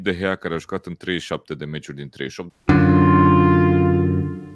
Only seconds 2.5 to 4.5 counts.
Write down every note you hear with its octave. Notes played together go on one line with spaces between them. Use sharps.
F#2 D3 F4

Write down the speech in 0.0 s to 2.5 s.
De Gea care a jucat în 37 de meciuri din 38,